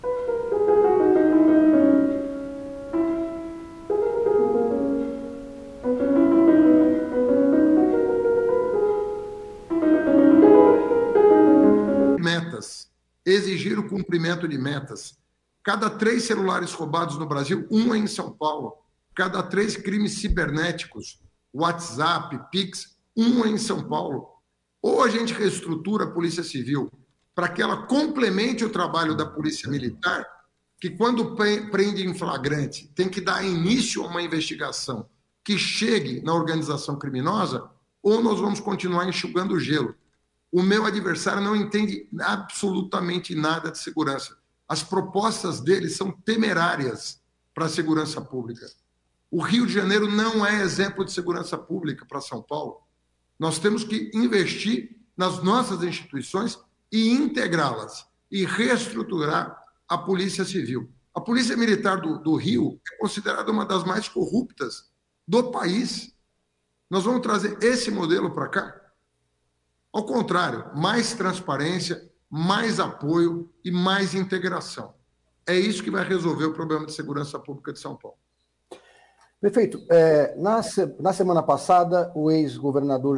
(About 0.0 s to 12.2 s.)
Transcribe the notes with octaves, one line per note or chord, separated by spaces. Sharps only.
B4
A#4
G#4
G#4
F#4
D#4
D#4
E4
D#4
C#4
E4
G#4
A#4
A#4
G#4
A#3
A#3
C#4
B3
C#4
E4
E4
D#4
B3
B3
B3
C#4
D#4
F#4
A#4
A#4
A#4
A#4
B4
A#4
G#4
E4
D#4
D#4
C#4
D#4
E4
G#4
B4
A#4
A#4
G#4
D#4
C#4
G#3
C#4
G#4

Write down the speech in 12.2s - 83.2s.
metas, exigir o cumprimento de metas. Cada três celulares roubados no Brasil, um é em São Paulo. Cada três crimes cibernéticos, WhatsApp, Pix, um é em São Paulo. Ou a gente reestrutura a Polícia Civil para que ela complemente o trabalho da Polícia Militar, que quando prende em flagrante tem que dar início a uma investigação que chegue na organização criminosa, ou nós vamos continuar enxugando o gelo. O meu adversário não entende absolutamente nada de segurança. As propostas dele são temerárias para a segurança pública. O Rio de Janeiro não é exemplo de segurança pública para São Paulo. Nós temos que investir nas nossas instituições e integrá-las e reestruturar a Polícia Civil. A Polícia Militar do, do Rio é considerada uma das mais corruptas do país. Nós vamos trazer esse modelo para cá? Ao contrário, mais transparência, mais apoio e mais integração. É isso que vai resolver o problema de segurança pública de São Paulo. Prefeito, é, na, na, semana passada, o ex-governador